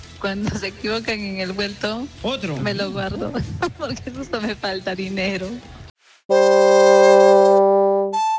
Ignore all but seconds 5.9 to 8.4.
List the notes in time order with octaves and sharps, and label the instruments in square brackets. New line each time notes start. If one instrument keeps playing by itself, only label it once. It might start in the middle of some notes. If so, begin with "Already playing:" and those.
[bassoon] G3 [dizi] C5
[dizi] A5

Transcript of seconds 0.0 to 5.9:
cuando se equivocan en el vuelto, otro, me lo guardo porque justo me falta dinero.